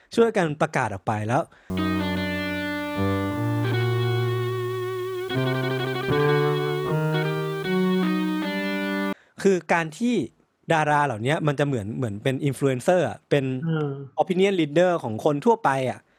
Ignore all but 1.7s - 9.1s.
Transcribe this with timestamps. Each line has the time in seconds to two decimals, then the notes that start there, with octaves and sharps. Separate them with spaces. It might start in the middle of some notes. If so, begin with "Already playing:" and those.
Already playing: F#2
1.79 D#4
1.99 D4
2.17 D4
2.97 G2
3.35 A#2
3.64 G4
3.73 F#4
5.30 C3 F#4
5.38 G4
5.46 F#4
5.55 G4
5.63 F#4
5.71 G4
5.80 F#4
5.87 G4
5.95 F#4
6.03 G4
6.08 D3 F#4
6.20 G4
6.29 F#4
6.86 D#3
7.14 F#4
7.25 G4
7.64 F#3 F#4
8.03 D#4
8.42 G3 D4